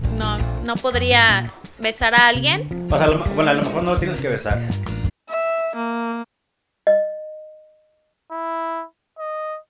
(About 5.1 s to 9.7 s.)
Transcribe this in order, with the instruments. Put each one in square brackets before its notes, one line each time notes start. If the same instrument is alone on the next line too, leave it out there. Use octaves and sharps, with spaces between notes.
[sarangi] E5
A#3
[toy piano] D#5
[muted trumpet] E4
D#5